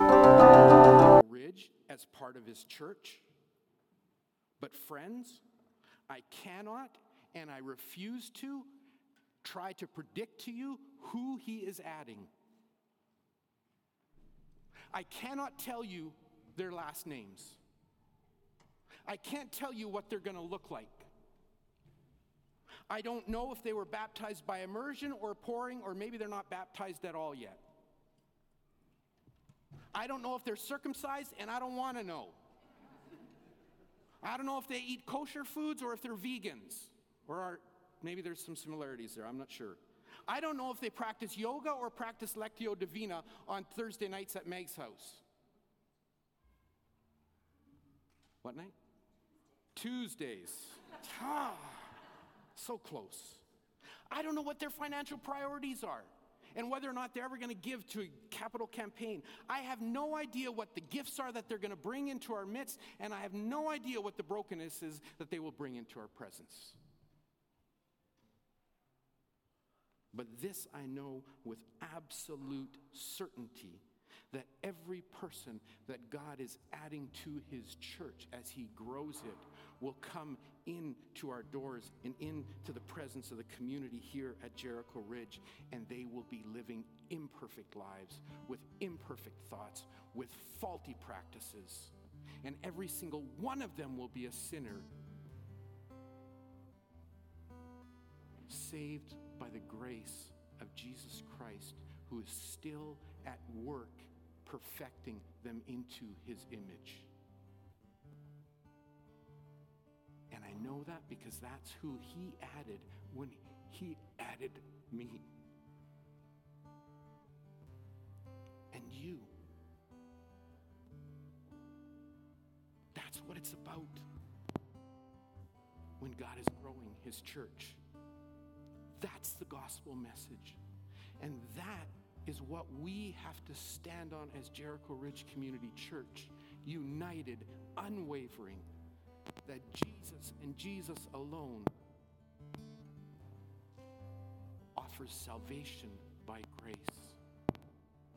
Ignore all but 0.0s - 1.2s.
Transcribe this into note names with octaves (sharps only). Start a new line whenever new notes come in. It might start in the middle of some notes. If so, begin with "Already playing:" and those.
Already playing: G3 D4 A4
C4 G4
C3
E3 B3 D4
C3
E3 B3 D4
C3
E3 G3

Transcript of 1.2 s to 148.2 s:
Ridge as part of his church. But, friends, I cannot and I refuse to try to predict to you who he is adding. I cannot tell you their last names. I can't tell you what they're going to look like. I don't know if they were baptized by immersion or pouring, or maybe they're not baptized at all yet. I don't know if they're circumcised, and I don't want to know. I don't know if they eat kosher foods or if they're vegans, or are, maybe there's some similarities there, I'm not sure. I don't know if they practice yoga or practice Lectio Divina on Thursday nights at Meg's house. What night? Tuesdays. Ah, so close. I don't know what their financial priorities are and whether or not they're ever going to give to a capital campaign. I have no idea what the gifts are that they're going to bring into our midst, and I have no idea what the brokenness is that they will bring into our presence. But this I know with absolute certainty that every person that God is adding to his church as he grows it will come into our doors and into the presence of the community here at Jericho Ridge, and they will be living imperfect lives with imperfect thoughts, with faulty practices. And every single one of them will be a sinner saved by the grace of Jesus Christ who is still at work perfecting them into his image. And I know that because that's who he added when he added me. And you. That's what it's about when God is growing his church. That's the gospel message. And that is what we have to stand on as Jericho Ridge Community Church, united, unwavering, that Jesus and Jesus alone offers salvation by grace